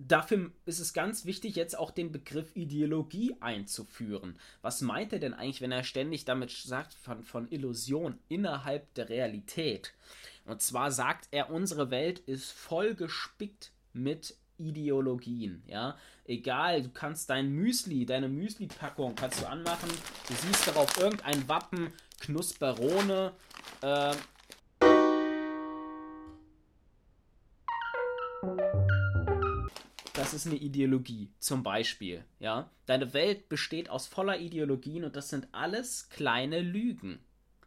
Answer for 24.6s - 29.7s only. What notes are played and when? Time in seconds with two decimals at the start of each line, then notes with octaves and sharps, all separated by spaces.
24.81 D#4 F#4 G4 B4
27.68 A#5
27.81 F6
27.94 B4
28.18 E6
28.43 F#3
28.58 D5
28.74 G2
28.89 F6
29.15 E2
29.27 G4
29.42 D#6
29.53 A#1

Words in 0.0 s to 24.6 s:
Dafür ist es ganz wichtig, jetzt auch den Begriff Ideologie einzuführen. Was meint er denn eigentlich, wenn er ständig damit sagt, von, von Illusion innerhalb der Realität? Und zwar sagt er, unsere Welt ist voll gespickt mit Ideologien, ja. Egal, du kannst dein Müsli, deine Müsli-Packung kannst du anmachen, du siehst darauf irgendein Wappen, Knusperone, äh,